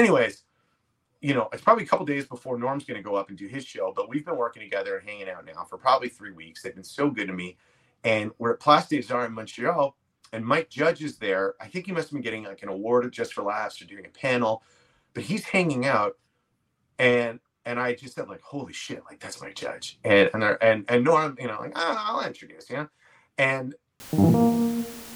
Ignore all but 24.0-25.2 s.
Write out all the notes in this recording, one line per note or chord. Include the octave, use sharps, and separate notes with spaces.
D#3
G2
E3
A#2
A#3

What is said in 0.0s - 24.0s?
anyways, you know, it's probably a couple days before Norm's going to go up and do his show, but we've been working together and hanging out now for probably three weeks. They've been so good to me, and we're at Place des Arts in Montreal, and Mike Judge is there. I think he must have been getting like an award Just for Laughs or doing a panel, but he's hanging out, and and I just said like, holy shit, like that's Mike Judge. And and and and Norm, you know, like oh, I'll introduce you, and